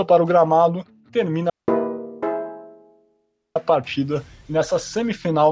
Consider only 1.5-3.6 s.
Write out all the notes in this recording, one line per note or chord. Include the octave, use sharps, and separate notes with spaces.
A#3 E4 F4 G4 B4 D#5
E4 G#4 C5 E5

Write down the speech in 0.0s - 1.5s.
para o gramado, termina